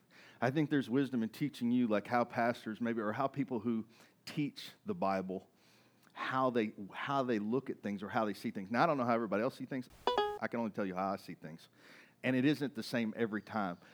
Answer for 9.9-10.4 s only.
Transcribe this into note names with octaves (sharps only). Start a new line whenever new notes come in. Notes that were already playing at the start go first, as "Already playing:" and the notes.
B4
G#4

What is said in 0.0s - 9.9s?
I think there's wisdom in teaching you, like how pastors maybe, or how people who teach the Bible, how they how they look at things or how they see things. Now I don't know how everybody else sees things.